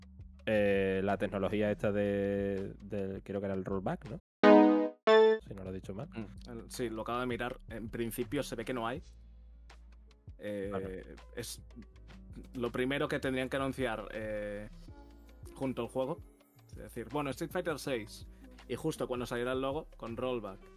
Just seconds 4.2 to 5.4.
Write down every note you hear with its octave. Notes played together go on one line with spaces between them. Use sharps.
G#3 B3 D#4
A3 A6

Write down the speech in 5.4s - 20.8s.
Si no lo he dicho mal. Mm, Sí, lo acabo de mirar. En principio se ve que no hay. Eh, Claro. Es lo primero que tendrían que anunciar eh, junto al juego. Es decir, bueno, Street Fighter 6. Y justo cuando saliera el logo, con rollback,